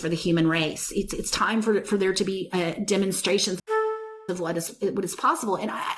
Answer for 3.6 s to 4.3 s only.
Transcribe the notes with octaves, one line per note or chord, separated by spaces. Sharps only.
A4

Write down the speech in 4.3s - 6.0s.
of what is, what is possible. And I,